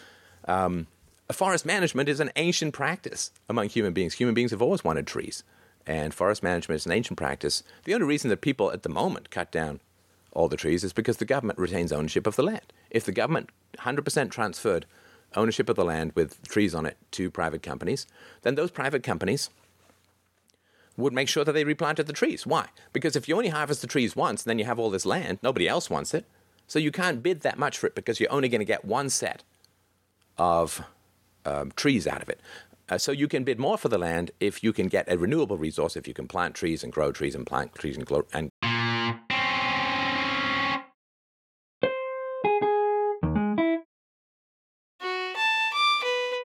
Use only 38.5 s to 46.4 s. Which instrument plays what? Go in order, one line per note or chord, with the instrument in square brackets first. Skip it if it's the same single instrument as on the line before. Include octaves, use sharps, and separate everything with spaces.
[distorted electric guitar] A#2
C4 C#4
[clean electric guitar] C5
G#4
G#4
D#2
G#3
E4
[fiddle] F#4
A5
D6
B4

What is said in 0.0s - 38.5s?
Um, forest management is an ancient practice among human beings. Human beings have always wanted trees and forest management is an ancient practice. The only reason that people at the moment cut down all the trees is because the government retains ownership of the land. If the government 100% transferred ownership of the land with trees on it to private companies, then those private companies would make sure that they replanted the trees. Why? Because if you only harvest the trees once, and then you have all this land, nobody else wants it. So you can't bid that much for it because you're only going to get one set of um, trees out of it. Uh, so you can bid more for the land if you can get a renewable resource, if you can plant trees and grow trees and plant trees and grow, and